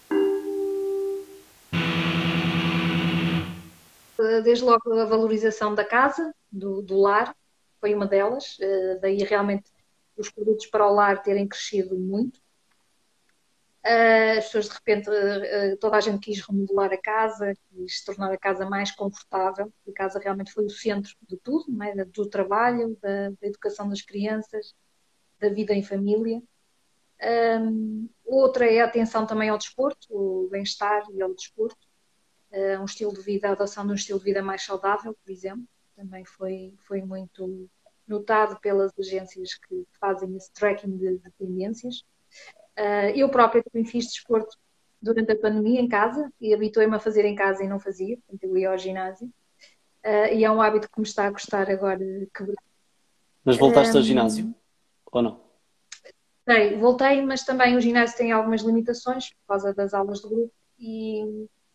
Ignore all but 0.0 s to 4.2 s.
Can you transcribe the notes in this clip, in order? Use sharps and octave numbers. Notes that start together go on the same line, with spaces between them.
D#4 G4
G4
F2 E3